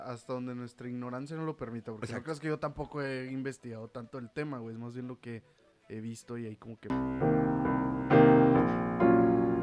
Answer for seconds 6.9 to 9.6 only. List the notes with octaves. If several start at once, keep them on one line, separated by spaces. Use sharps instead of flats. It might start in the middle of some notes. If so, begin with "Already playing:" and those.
Already playing: C2
C3 D#3 A#3
C2
C3 D#3 A#3
A#1
A#2 F#3 C#4 F4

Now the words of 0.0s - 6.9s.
hasta donde nuestra ignorancia no lo permita, porque no Exacto. creas que yo tampoco he investigado tanto el tema, güey, es más bien lo que he visto y ahí como que